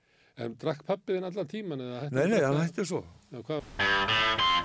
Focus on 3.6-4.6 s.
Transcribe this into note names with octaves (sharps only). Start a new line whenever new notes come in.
G2
A2
F2 C6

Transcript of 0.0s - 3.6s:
En drakk pappiðin allan tíman eða hætti? nei, nei, hann hætti svo Já, hvað